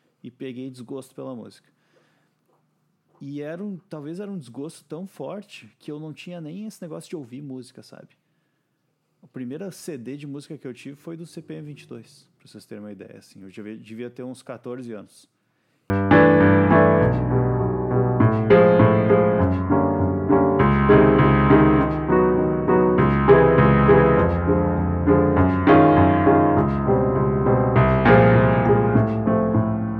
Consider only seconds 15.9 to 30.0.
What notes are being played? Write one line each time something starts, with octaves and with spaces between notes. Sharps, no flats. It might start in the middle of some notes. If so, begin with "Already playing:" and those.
Already playing: G2
E3 A3 D4
G2
E3 A3 D4
B1
B2 G3
B1
B2 G3
A2
F3 G#3
A2
F3 G#3
F#2
D3 G3 A#3 C#4
F#2
D3 G3 A#3 C#4
C#2
C3 D#3 G#3
C#2
C3 D#3 G#3
D#3
F#3 B3 D#4 F#4
D#3
F#3 B3 D#4 F#4
C#2
C3 E3 G#3
C#2
C3 E3 G#3
F2
D3 F3 G#3
F2
D3 F3 G#3
F#2
D#3 G#3 C#4 F4
F#2
D#3 G#3 C#4 F4
C#2
B2 G3 C4
C#2
B2 G3 C4
C2
A#2 F3 G#3
C2
A#2 F3 G#3
A2
F3 A3 C4
A2